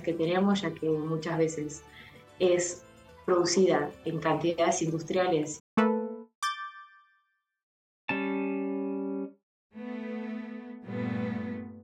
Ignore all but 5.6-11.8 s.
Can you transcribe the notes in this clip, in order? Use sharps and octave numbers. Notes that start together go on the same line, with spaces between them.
A3 A#3 A4 B4
D6 G6 A6
G3 C#4 A5
A3 B3
G2 A#2 G3 A3 B3